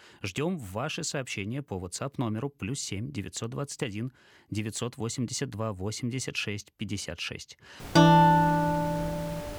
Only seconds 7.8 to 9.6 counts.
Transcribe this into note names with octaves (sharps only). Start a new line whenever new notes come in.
E3 D4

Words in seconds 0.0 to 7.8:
Ждем ваши сообщения по WhatsApp номеру плюс 7 921 982 86 56.